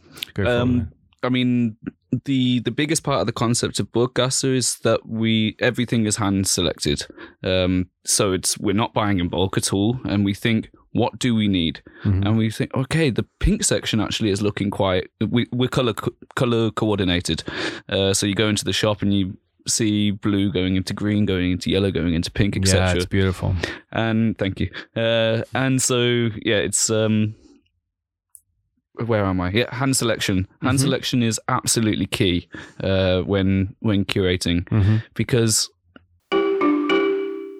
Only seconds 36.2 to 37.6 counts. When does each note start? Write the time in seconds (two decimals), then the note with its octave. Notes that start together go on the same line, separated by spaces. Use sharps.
36.32 E4 G4
36.61 D4 F4
36.90 E4 G4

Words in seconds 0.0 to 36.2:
Go for Um. I mean, the the biggest part of the concept of Burggasse is that we everything is hand selected. Um, so it's we're not buying in bulk at all, and we think, what do we need? Mhm. And we think, okay, the pink section actually is looking quite. We, we're color color coordinated. Uh, so you go into the shop and you see blue going into green, going into yellow, going into pink, etc. Yeah, it's beautiful. and thank you. Uh, and so yeah, it's um, where am I? Yeah, hand selection. Hand Mhm. selection is absolutely key uh, when when curating hmm because